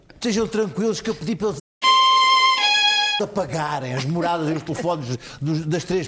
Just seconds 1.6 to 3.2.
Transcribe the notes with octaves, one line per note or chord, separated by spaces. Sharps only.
C6
G#5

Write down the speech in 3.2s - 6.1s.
apagarem as moradas e os telefones dos- das três